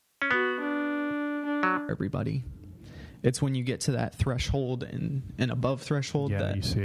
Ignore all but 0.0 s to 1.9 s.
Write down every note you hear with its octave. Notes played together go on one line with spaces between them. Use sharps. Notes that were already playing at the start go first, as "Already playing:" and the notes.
C#4
B3 F#4
D4
D4
F#3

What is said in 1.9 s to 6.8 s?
everybody. It's when you get to that threshold and and above threshold Yeah, that you see